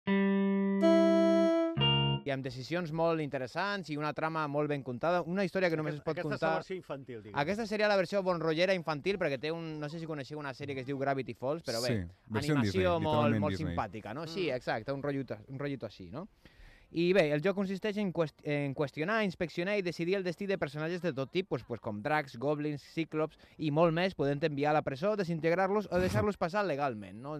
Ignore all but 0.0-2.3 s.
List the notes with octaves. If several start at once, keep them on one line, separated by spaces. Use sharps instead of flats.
G3
E4
C#2 A#4